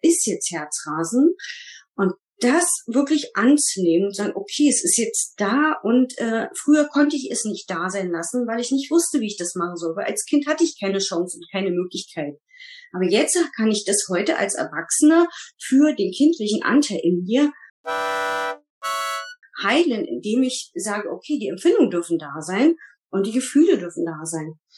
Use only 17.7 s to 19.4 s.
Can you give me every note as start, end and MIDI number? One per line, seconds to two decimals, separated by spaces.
17.87 18.54 62
17.87 18.50 71
17.87 18.50 76
17.87 18.50 79
18.84 19.19 73
18.84 19.19 76
18.84 19.31 90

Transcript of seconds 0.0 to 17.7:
ist jetzt Herzrasen und das wirklich anzunehmen und sagen, okay, es ist jetzt da und äh, früher konnte ich es nicht da sein lassen, weil ich nicht wusste, wie ich das machen soll. Weil als Kind hatte ich keine Chance und keine Möglichkeit. Aber jetzt kann ich das heute als Erwachsener für den kindlichen Anteil in mir